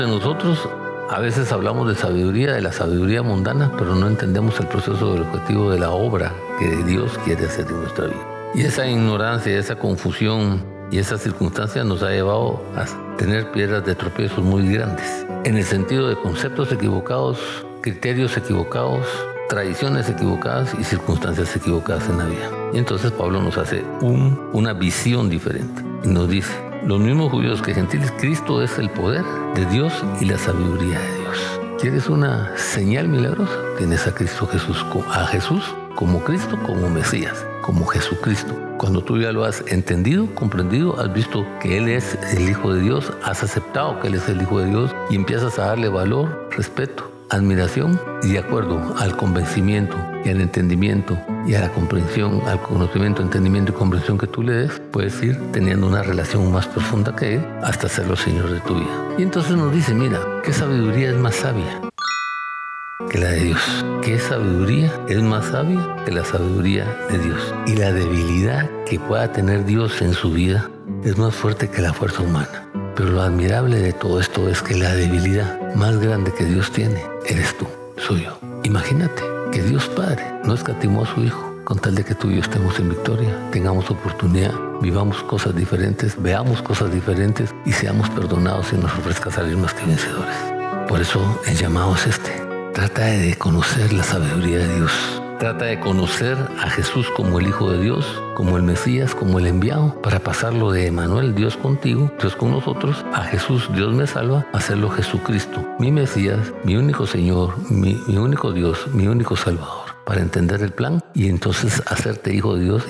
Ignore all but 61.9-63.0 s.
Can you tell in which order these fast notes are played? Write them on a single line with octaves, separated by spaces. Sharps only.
D6 F#6 E6 B6 D#7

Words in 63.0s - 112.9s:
que la de Dios? ¿Qué sabiduría es más sabia que la sabiduría de Dios? Y la debilidad que pueda tener Dios en su vida es más fuerte que la fuerza humana. Pero lo admirable de todo esto es que la debilidad más grande que Dios tiene eres tú, soy yo. Imagínate que Dios Padre no escatimó a su Hijo con tal de que tú y yo estemos en victoria, tengamos oportunidad, vivamos cosas diferentes, veamos cosas diferentes y seamos perdonados y nos ofrezca salir más que vencedores. Por eso el llamado es este. Trata de conocer la sabiduría de Dios. Trata de conocer a Jesús como el Hijo de Dios, como el Mesías, como el enviado, para pasarlo de Emanuel, Dios contigo, Dios con nosotros, a Jesús, Dios me salva, hacerlo Jesucristo, mi Mesías, mi único Señor, mi, mi único Dios, mi único Salvador para entender el plan y entonces hacerte hijo de Dios